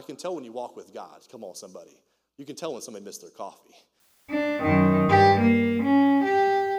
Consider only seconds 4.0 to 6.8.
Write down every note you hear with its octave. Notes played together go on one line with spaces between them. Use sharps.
D4
F#2 D#3
G2 G4
A#3
C#4
G4